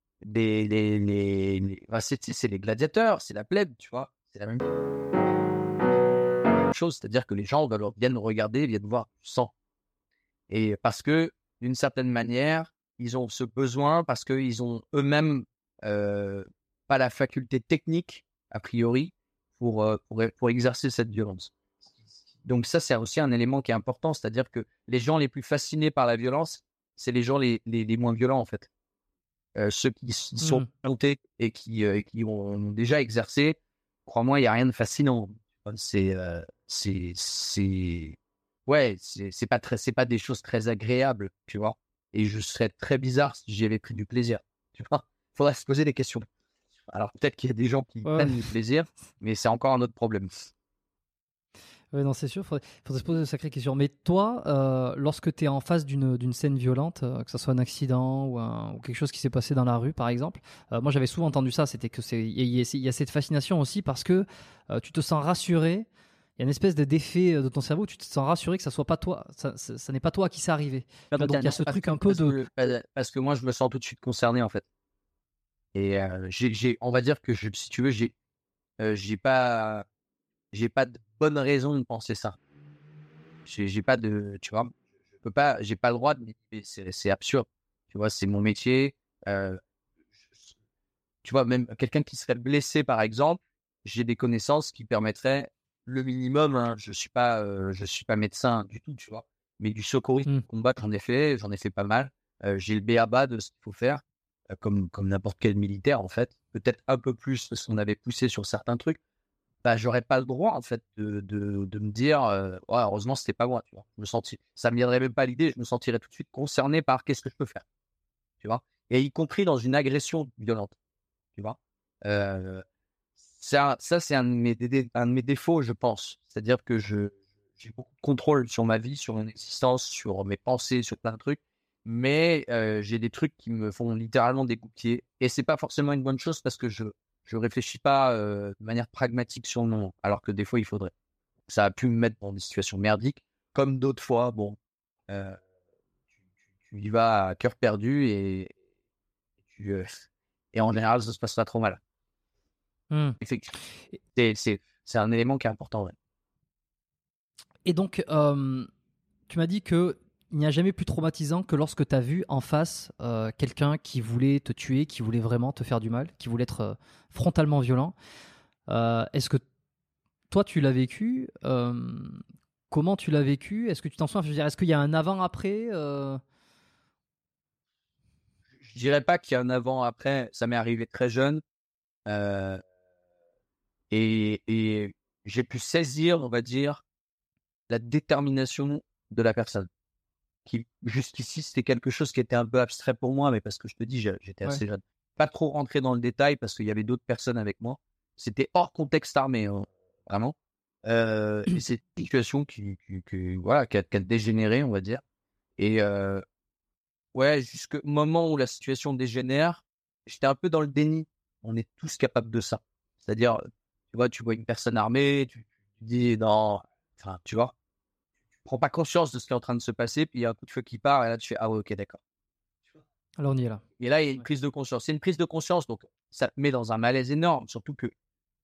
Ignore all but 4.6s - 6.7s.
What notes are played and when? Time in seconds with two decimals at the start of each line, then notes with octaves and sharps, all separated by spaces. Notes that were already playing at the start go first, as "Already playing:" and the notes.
Already playing: E2 C#3 G#3 B3
5.13 G#2 D#3 F#3
5.79 B2 F#3 B3
6.45 F#2 C#3 E3 A#3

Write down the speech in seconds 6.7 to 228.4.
chose, c'est-à-dire que les gens viennent regarder, viennent voir du sang. Et parce que, d'une certaine manière, ils ont ce besoin parce qu'ils ont eux-mêmes euh, pas la faculté technique, a priori, pour, euh, pour, pour exercer cette violence. Donc ça, c'est aussi un élément qui est important, c'est-à-dire que les gens les plus fascinés par la violence, c'est les gens les, les, les, moins violents en fait. Euh, ceux qui sont montés mmh. et qui, euh, qui ont déjà exercé, crois-moi, il y a rien de fascinant. C'est euh, c'est c'est ouais, c'est c'est pas très c'est pas des choses très agréables, tu vois. Et je serais très bizarre si j'y avais pris du plaisir, tu vois. Faudrait se poser des questions. Alors peut-être qu'il y a des gens qui prennent du plaisir, mais c'est encore un autre problème. Ouais, non, c'est sûr, faudrait, faudrait se poser de sacrées questions. Mais toi, euh, lorsque tu es en face d'une, scène violente, euh, que ce soit un accident ou, un, ou quelque chose qui s'est passé dans la rue, par exemple, euh, moi j'avais souvent entendu ça, c'était que c'est il y, y, a cette fascination aussi parce que tu te sens rassuré. Il y a une espèce de d'effet de ton cerveau, tu te sens rassuré que ça soit pas toi, ça, ça, n'est pas toi qui s'est arrivé. donc il y a ce truc un peu de parce que moi je me sens tout de suite concerné en fait. Et j'ai, j'ai, on va dire que je, si tu veux, j'ai, j'ai pas, j'ai pas bonne raison de penser ça. J'ai pas de, tu vois, je peux pas, j'ai pas le droit de, c'est absurde. Tu vois, c'est mon métier. Euh, tu vois, même quelqu'un qui serait blessé, par exemple, j'ai des connaissances qui permettraient le minimum. Hein, je suis pas, euh, je suis pas médecin du tout, tu vois, mais du secourisme mmh. combat, j'en ai fait, j'en ai fait pas mal. Euh, j'ai le BABA de ce qu'il faut faire, comme comme n'importe quel militaire en fait. Peut-être un peu plus parce qu'on avait poussé sur certains trucs, bah j'aurais pas le droit en fait de, de, de me dire euh, ouais, heureusement c'était pas moi tu vois. Je me sentis ça me viendrait même pas l'idée je me sentirais tout de suite concerné par qu'est-ce que je peux faire tu vois. Et y compris dans une agression violente tu vois. Euh, ça ça c'est un de mes un de mes défauts je pense. C'est-à-dire que je j'ai beaucoup de contrôle sur ma vie sur mon existence sur mes pensées sur plein de trucs. Mais euh, j'ai des trucs qui me font littéralement dégoupiller et c'est pas forcément une bonne chose parce que je je réfléchis pas euh, de manière pragmatique sur le moment, alors que des fois il faudrait. Ça a pu me mettre dans des situations merdiques, comme d'autres fois, bon, euh, tu, tu, y vas à cœur perdu et, tu, euh, et en général ça se passe pas trop mal. Effectivement. C'est un élément qui est important. Et donc, euh, tu m'as dit que il n'y a jamais plus traumatisant que lorsque tu as vu en face euh, quelqu'un qui voulait te tuer, qui voulait vraiment te faire du mal, qui voulait être euh, frontalement violent. Est-ce que toi tu l'as vécu? Comment tu l'as vécu? Est-ce que tu t'en souviens? Est-ce qu'il y a un avant-après Je dirais pas qu'il y a un avant-après. Ça m'est arrivé très jeune. et j'ai pu saisir, on va dire, la détermination de la personne. Qui jusqu'ici c'était quelque chose qui était un peu abstrait pour moi, mais parce que je te dis j'étais assez jeune. Pas trop rentré dans le détail parce qu'il y avait d'autres personnes avec moi. C'était hors contexte armé, hein, vraiment. Euh, et c'est une situation qui, qui, voilà, qui a, dégénéré, on va dire. Et euh, ouais, jusqu'au moment où la situation dégénère, j'étais un peu dans le déni. On est tous capables de ça. C'est-à-dire, tu vois, tu vois une personne armée, tu, tu dis non, enfin, tu vois, prends pas conscience de ce qui est en train de se passer, puis il y a un coup de feu qui part, et là tu fais ah ouais, ok, d'accord. Alors on y est là. Et là il y a une prise de conscience. C'est une prise de conscience, donc ça te met dans un malaise énorme, surtout que